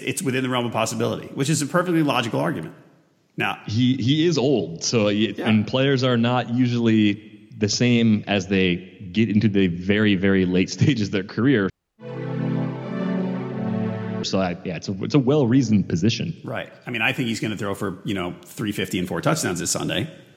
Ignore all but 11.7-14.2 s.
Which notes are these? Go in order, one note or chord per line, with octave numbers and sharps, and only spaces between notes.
C3 E3 A3 B4
D5
C3 F#3 A3 D5
A2 F#3 A3 F#4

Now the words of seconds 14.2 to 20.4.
So I, yeah, it's a it's a well reasoned position. Right. I mean, I think he's going to throw for, you know, 350 and four touchdowns this Sunday.